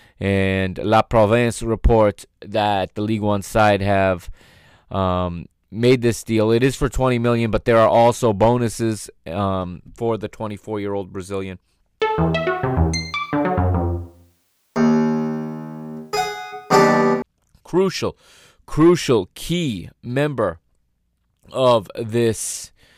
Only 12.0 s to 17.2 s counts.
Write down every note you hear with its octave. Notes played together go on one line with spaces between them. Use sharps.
A4
E2
E5
F#4
C3
E2
C7
D6
D3
F#3
F#2
F2
D#2
G#4 F#5
D#2 B2 F#3 D4 G4 D5